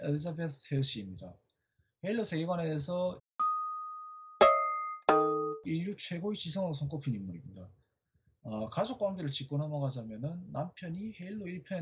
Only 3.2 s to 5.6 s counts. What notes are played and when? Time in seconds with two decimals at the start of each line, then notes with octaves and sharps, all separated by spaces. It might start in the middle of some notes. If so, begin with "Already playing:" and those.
3.40 D#6
4.41 C#5 D#5 E5 D#6 C7
5.09 D#3 A4 D#6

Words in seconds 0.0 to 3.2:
엘리자베스 헬시입니다. 헤일로 세계관에서